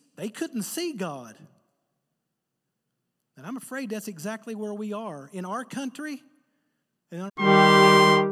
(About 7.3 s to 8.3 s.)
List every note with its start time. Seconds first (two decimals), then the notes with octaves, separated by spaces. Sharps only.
7.40 D#3 G3 G4 C6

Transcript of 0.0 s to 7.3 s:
they couldn't see God. And I'm afraid that's exactly where we are in our country and in